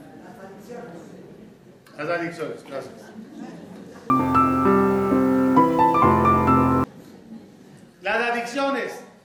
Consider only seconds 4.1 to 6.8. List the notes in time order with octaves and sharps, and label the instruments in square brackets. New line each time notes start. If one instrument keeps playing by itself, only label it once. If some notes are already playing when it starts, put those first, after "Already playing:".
Already playing: [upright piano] C3 D6
F2
E6
G3
C4
E3 B5
A5
D6
F1 C6
D6
C3 E6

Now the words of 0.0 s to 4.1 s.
Las adicciones, gracias.